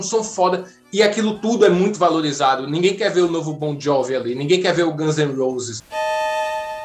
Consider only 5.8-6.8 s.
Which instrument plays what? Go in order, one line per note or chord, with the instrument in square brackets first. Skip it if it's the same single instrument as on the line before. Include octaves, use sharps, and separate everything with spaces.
[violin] D#5 A5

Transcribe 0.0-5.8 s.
som foda. E aquilo tudo é muito valorizado. Ninguém quer ver o novo Bon Jovi ali. Ninguém quer ver o Guns N' Roses,